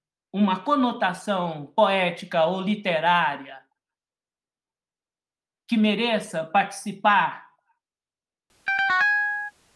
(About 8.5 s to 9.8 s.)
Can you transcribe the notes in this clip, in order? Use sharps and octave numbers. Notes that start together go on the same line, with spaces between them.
G5
G5
F#4
G#5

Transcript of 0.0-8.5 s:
uma conotação poética ou literária que mereça participar